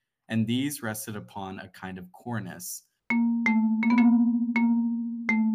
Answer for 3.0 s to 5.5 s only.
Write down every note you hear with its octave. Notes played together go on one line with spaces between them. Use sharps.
A#3
A3
A#3
B3
A#3
A#3
A3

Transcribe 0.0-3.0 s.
and these rested upon a kind of cornice,